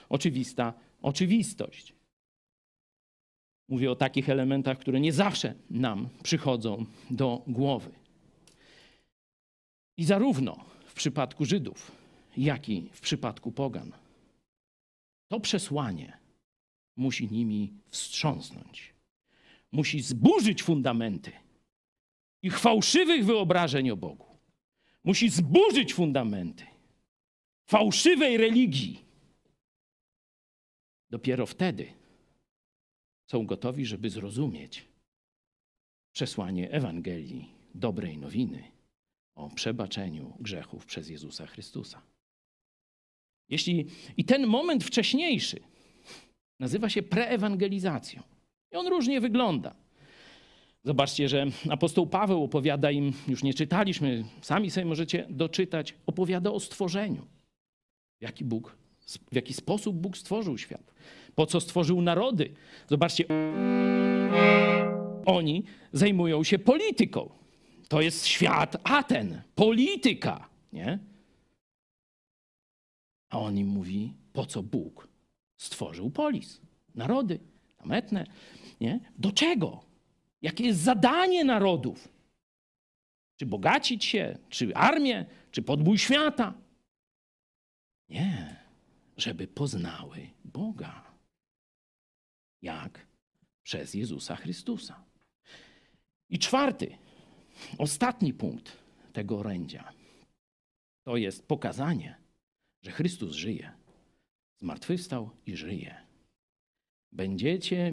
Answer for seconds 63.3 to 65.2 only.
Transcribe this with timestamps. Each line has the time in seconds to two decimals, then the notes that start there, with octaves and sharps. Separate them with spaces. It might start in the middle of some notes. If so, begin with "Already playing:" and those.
Already playing: D#3
63.54 G3 B3
64.31 F3 G#3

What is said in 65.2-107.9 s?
oni zajmują się polityką. To jest świat Aten, polityka, nie? A on im mówi, po co Bóg stworzył polis, narody, tam etne, nie? Do czego? Jakie jest zadanie narodów? Czy bogacić się, czy armię, czy podbój świata? Nie, żeby poznały Boga. Jak? Przez Jezusa Chrystusa. I czwarty, ostatni punkt tego orędzia to jest pokazanie, że Chrystus żyje, zmartwychwstał i żyje. Będziecie